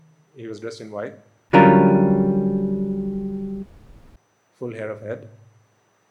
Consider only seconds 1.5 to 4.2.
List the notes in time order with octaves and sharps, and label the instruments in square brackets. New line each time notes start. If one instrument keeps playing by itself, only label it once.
[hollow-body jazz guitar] D3 F#3 G3 C#4 F4 A#4